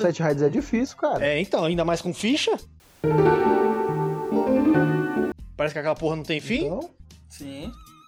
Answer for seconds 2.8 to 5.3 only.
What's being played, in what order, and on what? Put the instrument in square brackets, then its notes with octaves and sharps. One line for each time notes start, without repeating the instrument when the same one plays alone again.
[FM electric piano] D#3 [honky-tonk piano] A#4
[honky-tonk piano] A4
G4
F#4 A4
[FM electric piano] A3 D4 G4 A#4
D#3
A3 D4 G4 A#4
[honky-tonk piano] C4
D4
D#4
[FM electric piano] D#3 [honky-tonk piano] D4 F#4
[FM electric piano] A3 [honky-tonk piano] F#4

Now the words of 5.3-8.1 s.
Parece que aquela porra não tem fim. Então, Sim.